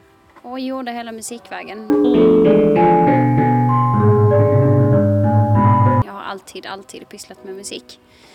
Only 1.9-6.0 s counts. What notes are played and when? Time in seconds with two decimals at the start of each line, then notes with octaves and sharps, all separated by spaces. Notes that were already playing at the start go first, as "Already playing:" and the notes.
Already playing: D4 G#4 C5
2.04 B3
2.14 F3 A3 A4
2.45 E3 G#3 D5
2.75 D3 F3 G#5
3.06 B2 D3 C5
3.38 B2 D3 G#5
3.69 C6
3.94 G#2
3.99 A2 G#4
4.31 D5
4.39 D3
4.52 C3
4.62 B2 D4
4.79 A2
4.93 G#2 D5
5.24 A2 G#5
5.55 G#2 B2 B5
5.86 B2 C5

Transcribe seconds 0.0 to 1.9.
och gjorde hela musikvägen.